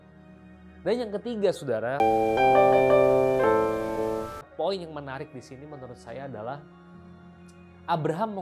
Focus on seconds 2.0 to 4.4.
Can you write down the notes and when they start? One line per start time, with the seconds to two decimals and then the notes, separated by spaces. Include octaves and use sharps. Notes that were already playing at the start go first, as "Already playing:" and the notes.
Already playing: A2 G5
2.37 C3 G5
2.55 D5
2.72 D5
2.90 D5
3.39 C5
3.43 A2 A4
3.97 A2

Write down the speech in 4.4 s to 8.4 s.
poin yang menarik di sini menurut saya adalah Abraham